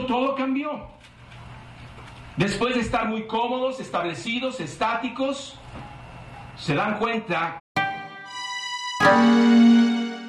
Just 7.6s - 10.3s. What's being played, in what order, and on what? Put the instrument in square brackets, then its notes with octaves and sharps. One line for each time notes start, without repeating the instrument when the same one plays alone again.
[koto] G4
[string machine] B5
[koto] G3 C#4 G#4 [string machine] A#3 F#5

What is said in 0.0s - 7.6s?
todo cambió. Después de estar muy cómodos, establecidos, estáticos, se dan cuenta